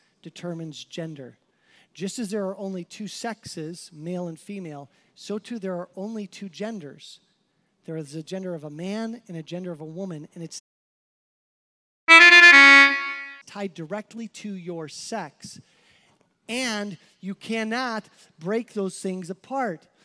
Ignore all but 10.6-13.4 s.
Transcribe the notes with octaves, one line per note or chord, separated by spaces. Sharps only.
E4
F4
F4
F4
C#4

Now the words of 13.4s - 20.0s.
tied directly to your sex. And you cannot break those things apart.